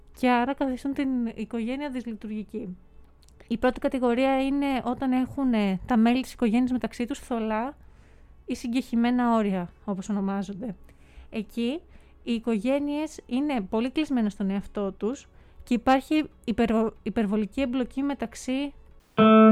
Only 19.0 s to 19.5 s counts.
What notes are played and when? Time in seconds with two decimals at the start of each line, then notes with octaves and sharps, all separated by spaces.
19.18 A3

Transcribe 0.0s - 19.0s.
και άρα καθιστούν την οικογένεια δυσλειτουργική. Η πρώτη κατηγορία είναι όταν έχουν τα μέλη της οικογένειας μεταξύ τους θολά ή συγκεχημένα όρια, όπως ονομάζονται. Εκεί οι οικογένειες είναι πολύ κλεισμένες στον εαυτό τους και υπάρχει υπερβολική εμπλοκή μεταξύ